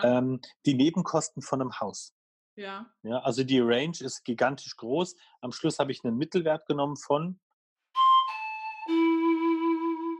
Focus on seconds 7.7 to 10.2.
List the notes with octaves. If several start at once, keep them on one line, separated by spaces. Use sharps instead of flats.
C6
A5
E4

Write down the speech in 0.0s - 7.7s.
ähm, die Nebenkosten von einem Haus. Ja. Ja, also die Range ist gigantisch groß. Am Schluss habe ich einen Mittelwert genommen von